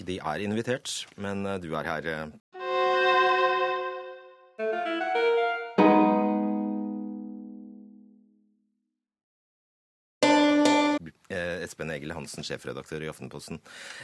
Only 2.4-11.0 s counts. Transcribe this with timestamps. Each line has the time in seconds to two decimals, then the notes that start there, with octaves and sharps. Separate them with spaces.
2.60 F#4 C5
4.59 A3
4.72 F4
4.85 E4
5.01 F#5
5.15 A#4
5.37 F5
5.78 G#3 B3 D#4
10.23 D4
10.65 D4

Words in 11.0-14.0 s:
eh, Espen Egil Hansen, sjefredaktør i Aftenposten.